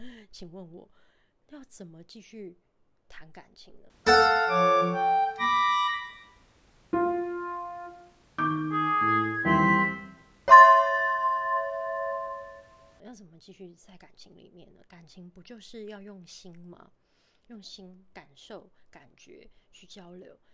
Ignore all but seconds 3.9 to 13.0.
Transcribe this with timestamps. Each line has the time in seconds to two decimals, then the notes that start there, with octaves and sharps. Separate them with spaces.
4.07 A4 F5 F#5
4.49 F3 C#5 D6
4.93 G5
5.39 B5 D6 A#6
6.93 F4
8.38 D#3 C#6 D6 G6
8.72 G#4
9.01 A2 G#6
9.45 D#2 E3 G3 C4 B6
10.48 C#5 E5 C6 A6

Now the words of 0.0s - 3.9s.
请问我要怎么继续谈感情呢？